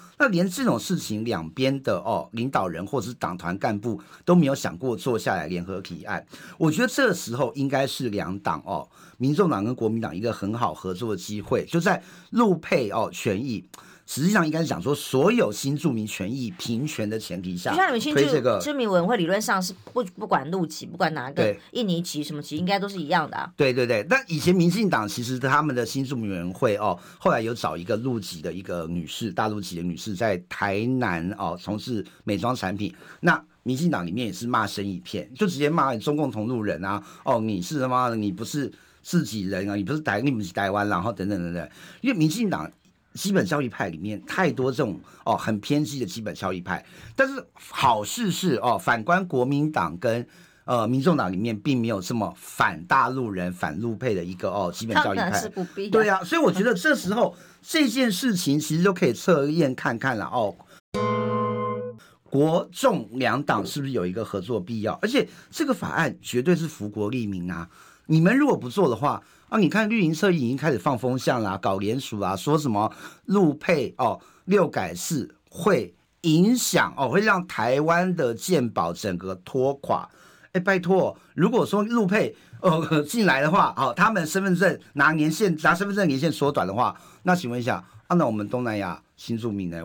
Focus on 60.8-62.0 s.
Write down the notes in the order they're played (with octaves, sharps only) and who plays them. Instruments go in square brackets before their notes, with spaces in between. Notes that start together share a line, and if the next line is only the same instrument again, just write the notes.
[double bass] A#2 A3 [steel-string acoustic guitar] G#3 [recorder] B4 [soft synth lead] C6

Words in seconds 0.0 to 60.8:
那连这种事情，两边的哦领导人或者是党团干部都没有想过坐下来联合提案。我觉得这时候应该是两党哦，民众党跟国民党一个很好合作的机会，就在陆配哦权益。实际上应该是讲说，所有新住民权益平权的前提下，就像你们新住民居民委员会理论上是不不管陆籍，不管哪个印尼籍什么籍，应该都是一样的啊。对对对，但以前民进党其实他们的新住民委员会哦，后来有找一个陆籍的一个女士，大陆籍的女士在台南哦从事美妆产品，那民进党里面也是骂声一片，就直接骂你中共同路人啊，哦你是他妈的你不是自己人啊，你不是台你不是台湾，然后等等等等，因为民进党。基本效益派里面太多这种哦很偏激的基本效益派，但是好事是哦，反观国民党跟呃民众党里面并没有这么反大陆人、反陆配的一个哦基本效益派。是不必对啊，所以我觉得这时候这件事情其实就可以测验看看了哦，